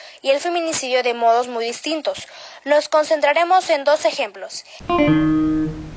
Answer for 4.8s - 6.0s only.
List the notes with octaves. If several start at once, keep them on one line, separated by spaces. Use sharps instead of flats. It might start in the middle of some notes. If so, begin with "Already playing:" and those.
F4
D4
D#3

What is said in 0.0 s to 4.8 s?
y el feminicidio de modos muy distintos, nos concentraremos en dos ejemplos,